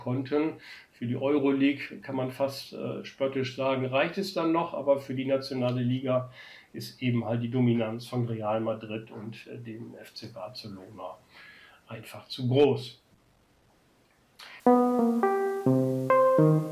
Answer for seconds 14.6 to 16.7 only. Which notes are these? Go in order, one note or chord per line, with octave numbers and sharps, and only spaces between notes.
B3
A#3
G4
C3
C5
D#3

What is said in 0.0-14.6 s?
konnten. Für die Euroleague kann man fast äh, spöttisch sagen, reicht es dann noch, aber für die nationale Liga ist eben halt die Dominanz von Real Madrid und äh, dem FC Barcelona einfach zu groß.